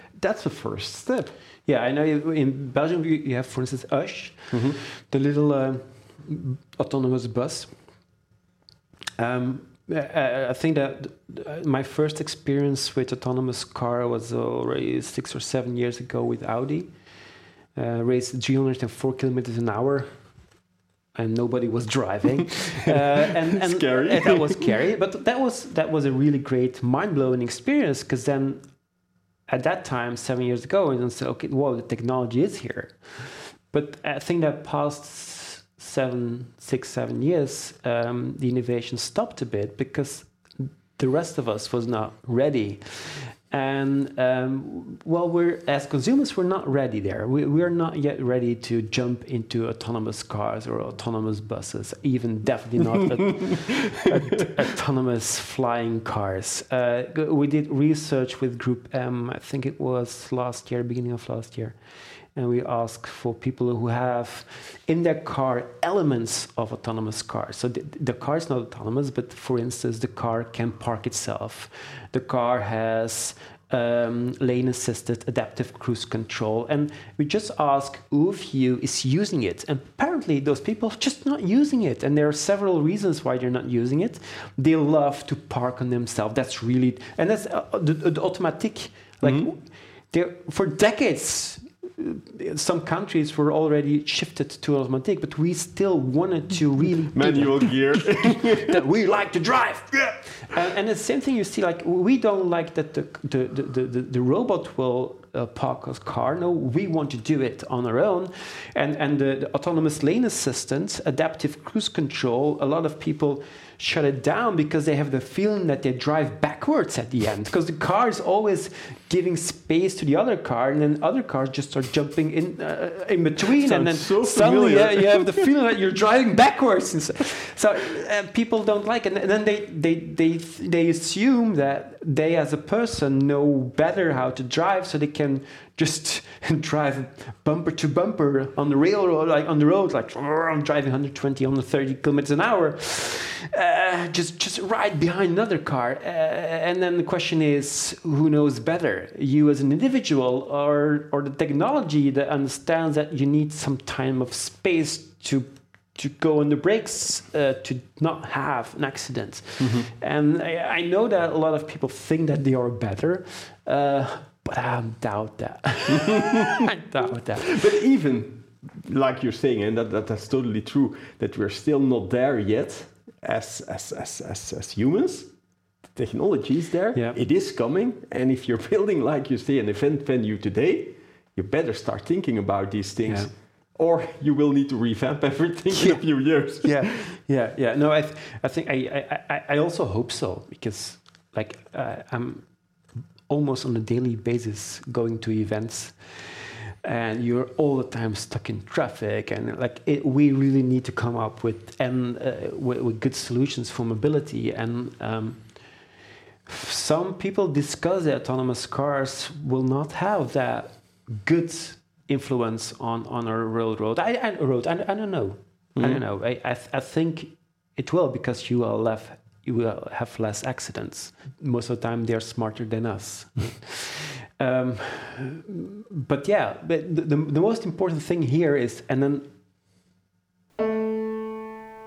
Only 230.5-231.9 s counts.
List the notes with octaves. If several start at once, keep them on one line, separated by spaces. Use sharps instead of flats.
A3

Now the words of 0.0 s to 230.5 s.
That's the first step. Yeah, I know in Belgium you have, for instance, Ush, the little uh, autonomous bus. Um, I I think that uh, my first experience with autonomous car was already six or seven years ago with Audi. Uh, raced 304 kilometers an hour, and nobody was driving. uh, and, and Scary. and that was scary, but that was that was a really great, mind blowing experience because then at that time, seven years ago, and said, okay, well, the technology is here. But I think that past seven, six, seven years, um, the innovation stopped a bit because the rest of us was not ready. And um, well, we're as consumers, we're not ready there. We, we are not yet ready to jump into autonomous cars or autonomous buses, even definitely not at, at, autonomous flying cars. Uh, we did research with GroupM, I think it was last year, beginning of last year, and we ask for people who have in their car elements of autonomous cars. So the, the car is not autonomous, but for instance, the car can park itself. The car has um, lane assisted adaptive cruise control. And we just ask who of you is using it. And apparently, those people are just not using it. And there are several reasons why they're not using it. They love to park on themselves. That's really, and that's uh, the, the automatic, like, mm-hmm. for decades, some countries were already shifted to automatic, but we still wanted to really manual gear that we like to drive. Yeah. And, and the same thing you see, like we don't like that the the, the, the, the robot will uh, park a car. No, we want to do it on our own. And and the, the autonomous lane assistance, adaptive cruise control. A lot of people shut it down because they have the feeling that they drive backwards at the end because the car is always giving space to the other car and then other cars just start jumping in uh, in between and then so suddenly yeah, you have the feeling that you're driving backwards. So, so uh, people don't like it. And then they, they they they assume that they as a person know better how to drive so they can just drive bumper to bumper on the railroad, like on the road, like I'm driving 120, 130 kilometers an hour, uh, just just ride behind another car. Uh, and then the question is, who knows better, you as an individual, or or the technology that understands that you need some time of space to to go on the brakes uh, to not have an accident. Mm-hmm. And I, I, know that a lot of people think that they are better, uh, but I doubt that. I doubt that. But even like you're saying, and that, that that's totally true, that we're still not there yet as as as as, as humans. Technology is there. Yeah. It is coming. And if you're building, like you say, an event venue today, you better start thinking about these things. Yeah. Or you will need to revamp everything yeah. in a few years. yeah, yeah, yeah. No, I, th I think I, I, I also hope so because, like, uh, I'm almost on a daily basis going to events and you're all the time stuck in traffic and like it, we really need to come up with and uh, with, with, good solutions for mobility and um, some people discuss the autonomous cars will not have that good influence on on our railroad I, I road I, I don't know mm-hmm. I don't know I, I, I think it will because you are left you will have less accidents. Most of the time, they're smarter than us. um, but yeah, but the, the, the, most important thing here is, and then